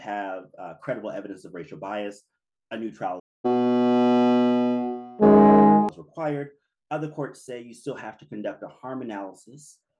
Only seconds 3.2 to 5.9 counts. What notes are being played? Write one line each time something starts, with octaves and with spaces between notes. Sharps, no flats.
B2
F#2 D#3 G#3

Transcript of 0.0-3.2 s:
have uh, credible evidence of racial bias, a new trial